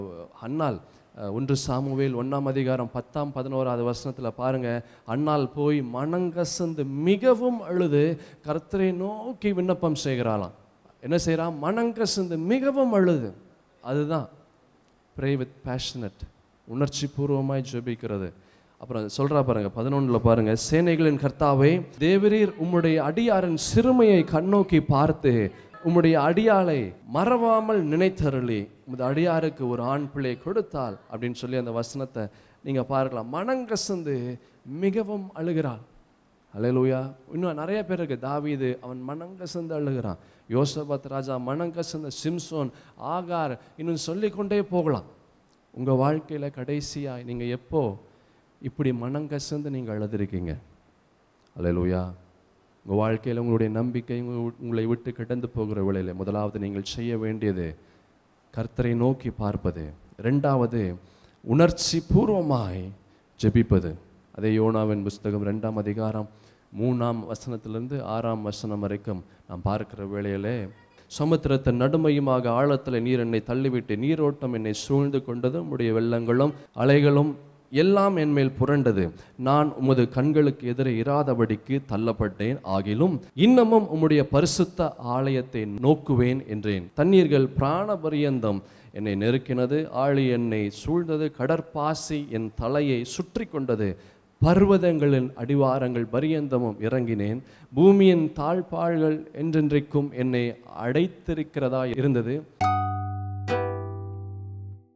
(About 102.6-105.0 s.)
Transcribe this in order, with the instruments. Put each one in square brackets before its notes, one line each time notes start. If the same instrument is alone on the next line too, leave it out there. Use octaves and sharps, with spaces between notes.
[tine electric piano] G2 [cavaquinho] F#5 D#6
[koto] B3 E4 G4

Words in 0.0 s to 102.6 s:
அன்னால் ஒன்று சாமுவேல் ஒன்றாம் அதிகாரம் பத்தாம் பதினோராவது வசனத்தில் பாருங்கள் அன்னால் போய் மனங்கசந்து மிகவும் அழுது கர்த்தரை நோக்கி விண்ணப்பம் செய்கிறாளாம். என்ன செய்கிறான் மனங்கசந்து மிகவும் அழுது. அதுதான் ப்ரே வித் பேஷனட் உணர்ச்சி பூர்வமாய் ஜெபிக்கிறது. அப்புறம் சொல்கிறா பாருங்க பதினொன்றில் பாருங்க. சேனைகளின் கர்த்தாவே தேவரீர் உம்முடைய அடியாரின் சிறுமையை கண்ணோக்கி பார்த்து உம்முடைய அடியாளை மறவாமல் நினைத்தருளி. உமது அடியாருக்கு ஒரு ஆண் பிள்ளை கொடுத்தால் அப்படின்னு சொல்லி அந்த வசனத்தை நீங்கள் பார்க்கலாம் மனங்கசந்து மிகவும் அழுகிறாள். அலையலூயா இன்னும் நிறைய பேர் இருக்குது தாவீது அவன் மனங்கசந்து அழுகிறான். யோசபத் ராஜா மனங்கசந்த சிம்சோன் ஆகார் இன்னும் சொல்லிக்கொண்டே போகலாம். உங்கள் வாழ்க்கையில் கடைசியாக நீங்கள் எப்போ இப்படி மனங்கசந்து நீங்கள் அழுதுருக்கீங்க? அலையலூயா உங்கள் வாழ்க்கையில் உங்களுடைய நம்பிக்கை உங்களை விட்டு கிடந்து போகிற வேளையில் முதலாவது நீங்கள் செய்ய வேண்டியது கர்த்தரை நோக்கி பார்ப்பது. ரெண்டாவது உணர்ச்சி பூர்வமாய் ஜெபிப்பது. அதே யோனாவின் புஸ்தகம் ரெண்டாம் அதிகாரம் மூணாம் வசனத்திலிருந்து ஆறாம் வசனம் வரைக்கும் நாம் பார்க்கிற வேளையிலே சமுத்திரத்தின் நடுமையுமாக ஆழத்தில் நீர் என்னை தள்ளிவிட்டு நீரோட்டம் என்னை சூழ்ந்து கொண்டது உடைய வெள்ளங்களும் அலைகளும் எல்லாம் என்மேல் புரண்டது. நான் உமது கண்களுக்கு எதிரே இராதபடிக்கு தள்ளப்பட்டேன். ஆகிலும் இன்னமும் உம்முடைய பரிசுத்த ஆலயத்தை நோக்குவேன் என்றேன். தண்ணீர்கள் பிராணபரியந்தம் என்னை நெருக்கினது ஆழி என்னை சூழ்ந்தது கடற்பாசி என் தலையை சுற்றி கொண்டது பர்வதங்களின் அடிவாரங்கள் பரியந்தமும் இறங்கினேன். பூமியின் தாழ்பாள்கள் என்றென்றைக்கும் என்னை அடைத்திருக்கிறதா இருந்தது.